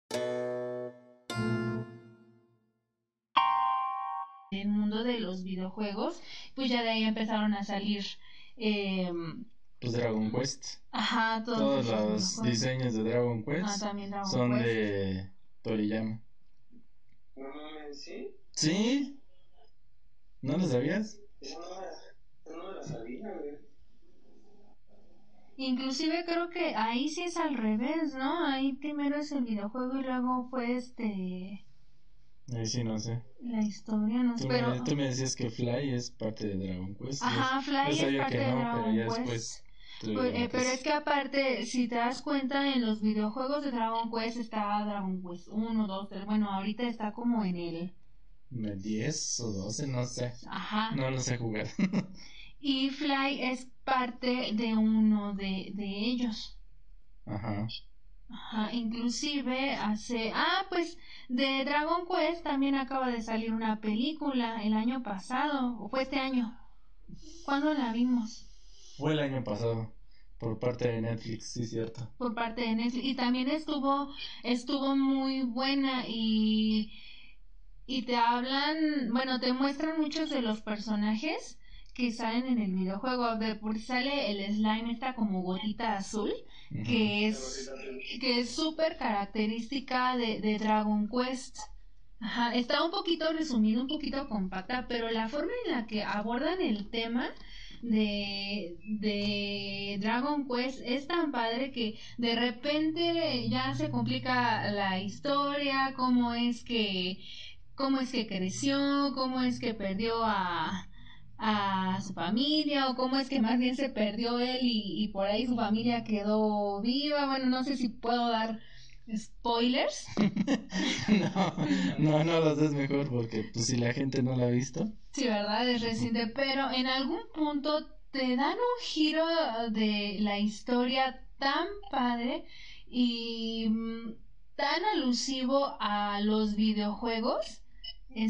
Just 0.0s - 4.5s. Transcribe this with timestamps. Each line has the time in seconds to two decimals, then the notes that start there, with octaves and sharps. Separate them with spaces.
0.11 B2 A4
1.30 B1 A#2 A3 F4
3.37 G5 A#5 C6 C#6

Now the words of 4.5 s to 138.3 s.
el mundo de los videojuegos, pues ya de ahí empezaron a salir eh, Pues Dragon Quest. ajá, todos, Todos los videojuegos. diseños de Dragon Quest Ah, también Dragon son Quest. de Toriyama. No mames, ¿sí? ¿Sí? ¿No lo sabías? No la sabía, güey. Inclusive creo que ahí sí es al revés, ¿no? Ahí primero es el videojuego y luego fue este Ahí sí no sé. la historia, no sé, Tú, pero me, tú me decías que Fly es parte de Dragon Quest. Ajá, Fly es parte que de no, Dragon pero ya Quest. después. Pues, eh, pero es que aparte, si te das cuenta, en los videojuegos de Dragon Quest está Dragon Quest 1, 2, 3. Bueno, ahorita está como en el. ¿Me 10 o 12? No sé. Ajá. No lo sé jugar. Y Fly es parte de uno de, de ellos. Ajá. Ajá. Inclusive hace. Ah, pues de Dragon Quest también acaba de salir una película el año pasado. O fue este año. ¿Cuándo la vimos? Fue el año pasado. Por parte de Netflix, sí, cierto. Por parte de Netflix. Y también estuvo, estuvo muy buena y, y te hablan, bueno, te muestran muchos de los personajes que salen en el videojuego. De por sale el slime esta como gotita azul, que es que es súper característica de, de Dragon Quest. Ajá, está un poquito resumido, un poquito compacta, pero la forma en la que abordan el tema de, de Dragon Quest es tan padre que de repente ya se complica la historia, cómo es que, cómo es que creció, cómo es que perdió a, a su familia o cómo es que más bien se perdió él y, y por ahí su familia quedó viva. Bueno, no sé si puedo dar spoilers. no, no, no los des mejor porque pues si la gente no la ha visto. Sí, verdad, es reciente, pero en algún punto te dan un giro de la historia tan padre y mm, tan alusivo a los videojuegos. En